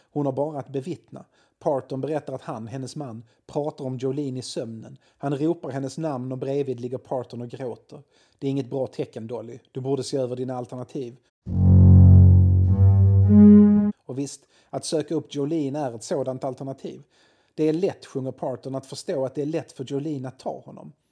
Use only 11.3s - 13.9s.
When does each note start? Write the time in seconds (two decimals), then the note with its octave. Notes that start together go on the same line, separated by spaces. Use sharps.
11.48 F#1
12.65 G2
13.25 G#3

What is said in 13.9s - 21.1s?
Och visst, att söka upp Jolene är ett sådant alternativ. Det är lätt, sjunger Parton, att förstå att det är lätt för Jolene att ta honom.